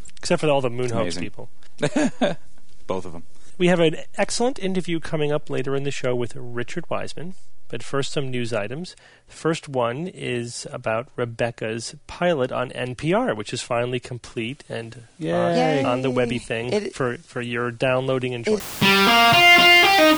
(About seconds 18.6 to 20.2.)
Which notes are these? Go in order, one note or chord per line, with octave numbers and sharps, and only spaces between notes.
G3
A#3
F4
F4
G4
D#4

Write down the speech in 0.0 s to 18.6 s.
Except for all the moon hoax Amazing. people. Both of them. We have an excellent interview coming up later in the show with Richard Wiseman. But first, some news items. First one is about Rebecca's pilot on NPR, which is finally complete and Yay. on, Yay. on the Webby thing It- for, for your downloading enjoyment.